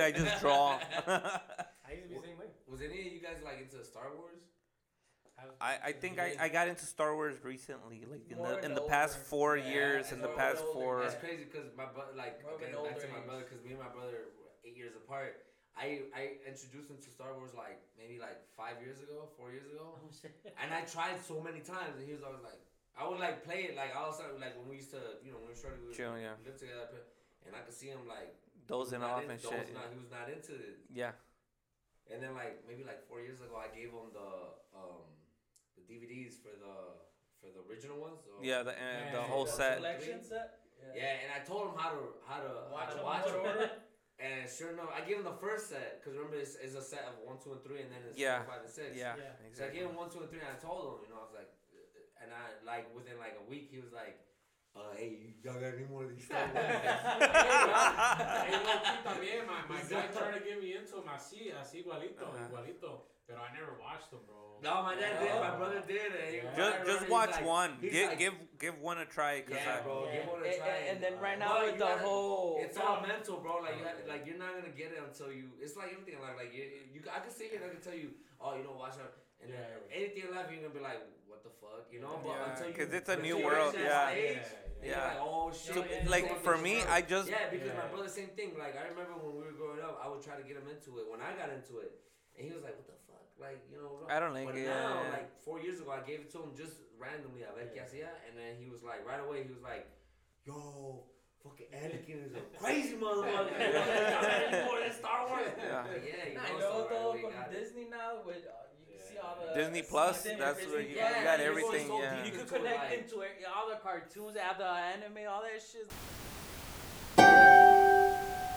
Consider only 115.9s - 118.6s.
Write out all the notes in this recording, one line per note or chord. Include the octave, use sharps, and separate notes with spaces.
G4 F#5 G5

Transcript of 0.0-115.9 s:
I just draw. I used to be the same way. Was any of you guys like into Star Wars? I, I think I, I got into Star Wars recently, like in More the in in the the past four yeah, years, in the past older- four. That's crazy because my brother, like, More of an back to my brother, because me and my brother were eight years apart. I I introduced him to Star Wars like maybe like five years ago, four years ago, Oh shit. and I tried so many times, and he was always like, I would like play it like all of a sudden, like when we used to, you know, when we started, we would Chill, yeah. live together, and I could see him like Dozing off in- and dozing shit. out. He was not into it. Yeah. And then like maybe like four years ago, I gave him the um the DVDs for the for the original ones. So, Yeah, the, and the whole The set. Selection set. Yeah, and I told him how to how to Watch how to watch order. And sure enough, I gave him the first set because remember it's, it's a set of one, two, and three, and then it's Yeah. five, and six. Yeah, Yeah. So I gave him one, two, and three, and I told him, you know, I was like, and I like within like a week, he was like, uh, hey, y'all got any more of these Star Wars? Hey, low también, my, my guy tried to get me into him así, así igualito, Ajá. igualito. Pero I never watched them, bro. no, my dad did, my brother did, and Yeah. Just just watch like- one. Give like, give give one a try. Cause Yeah, I, bro, Yeah. give one a And, try. and, and then right now with the gotta- whole. It's all mental, bro. Like you have, like you're not gonna get it until you. It's like everything. Like like you, you I can sit here and I can tell you, oh, you know, watch out. And then Yeah. anything in life, you're gonna be like, what the fuck, you know? But Yeah, until you, 'cause it's a new world, reach that yeah. stage, Yeah, yeah. Like, oh shit. So, yeah, like, for me, yeah. I just- yeah, because my brother, same thing. Like I remember when we were growing up, I would try to get him into it. When I got into it, and he was like, what the fuck, like you know. I don't like but it, now, yeah, yeah. like four years ago, I gave it to him just randomly. A ver qué hacía, and then he was like, right away, he was like, yo. Fucking Anakin is a crazy motherfucker. yeah. more than Star Wars. Yeah. But yeah, you Nah, know, you so know right though, from got it. Disney now, with uh, you can see all the Disney Plus, Disney that's Disney where you, Plus. you got Yeah, everything. so Yeah. You deep. could Into, connect like- into it, all the cartoons, add the anime, all that shit's